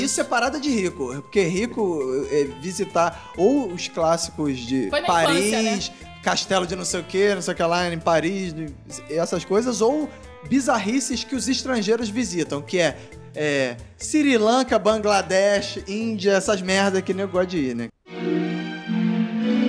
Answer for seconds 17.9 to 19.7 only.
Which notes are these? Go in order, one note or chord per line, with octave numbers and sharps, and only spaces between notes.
F3 A#3 D#4 F#4
G5
F3 A3 A#3
A3 B3 C#4 B4 D5 F#5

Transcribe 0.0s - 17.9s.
Isso é parada de rico. Porque rico é visitar ou os clássicos de Paris, infância, castelo de não sei o que, não sei o que lá em Paris, essas coisas, ou bizarrices que os estrangeiros visitam, que é, é Sri Lanka, Bangladesh, Índia, essas merda que nego gosta de ir, né?